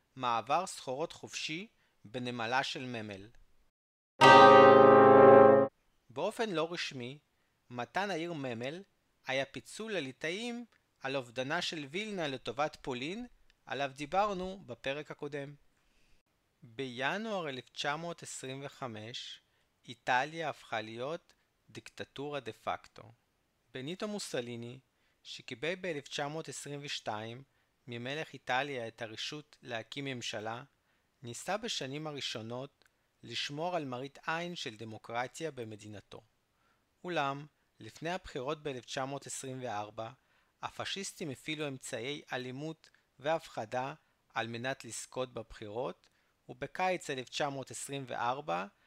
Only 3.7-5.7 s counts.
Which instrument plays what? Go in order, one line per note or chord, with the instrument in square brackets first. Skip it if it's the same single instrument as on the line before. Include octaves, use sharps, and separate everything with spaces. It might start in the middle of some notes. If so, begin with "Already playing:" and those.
[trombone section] A2 C#3 C4 [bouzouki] D#4 G4